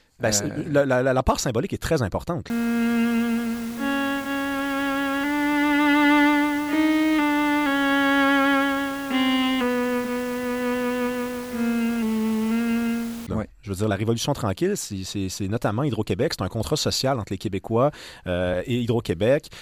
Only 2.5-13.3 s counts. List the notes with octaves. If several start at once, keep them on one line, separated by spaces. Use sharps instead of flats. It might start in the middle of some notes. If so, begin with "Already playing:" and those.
Already playing: A#3
C#4
C#4
D4
D#4
D4
C#4
C4
B3
B3
A#3
A3
A#3